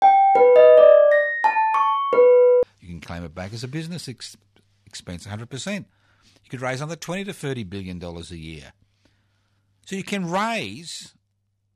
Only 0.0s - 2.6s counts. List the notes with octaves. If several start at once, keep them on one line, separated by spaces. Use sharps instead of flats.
G5
B4
D#5
D5
A#6
A5
C#6
B4